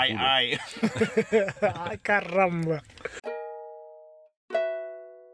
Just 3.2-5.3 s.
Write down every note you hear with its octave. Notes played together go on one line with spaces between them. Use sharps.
A#4 D#5 G#5
F#4 B4 E5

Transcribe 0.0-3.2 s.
Aj, půdu. aj. Aj, karamba.